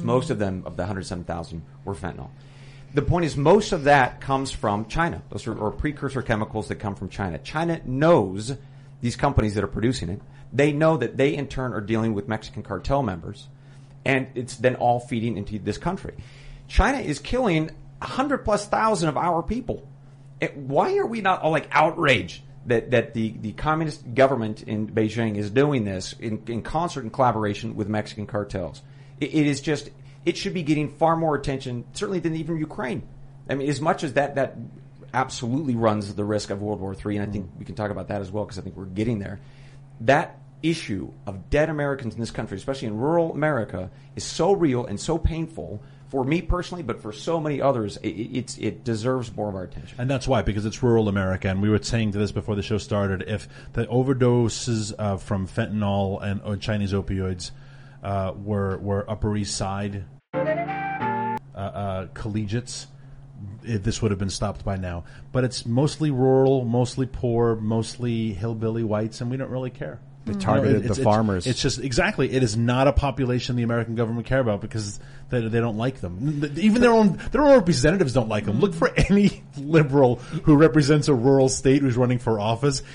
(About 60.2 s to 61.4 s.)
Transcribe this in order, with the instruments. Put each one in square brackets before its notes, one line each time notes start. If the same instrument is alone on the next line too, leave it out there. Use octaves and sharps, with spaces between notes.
[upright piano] D#2 D3 F3 [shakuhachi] C5
[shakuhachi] D#5
F5
G5
[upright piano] A#2 G3 A#3 [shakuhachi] A5